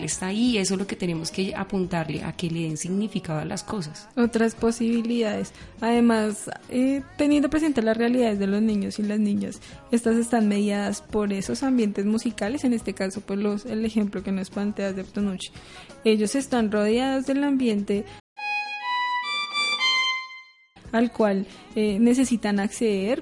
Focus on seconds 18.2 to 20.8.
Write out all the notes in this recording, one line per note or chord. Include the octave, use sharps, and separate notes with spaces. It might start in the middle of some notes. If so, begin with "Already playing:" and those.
G#5
B5
D6
D6
C6